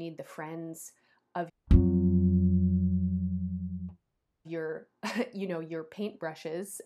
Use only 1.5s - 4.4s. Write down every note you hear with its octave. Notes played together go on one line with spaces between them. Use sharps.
F2 F#3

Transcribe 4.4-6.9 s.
your, you know, your paintbrushes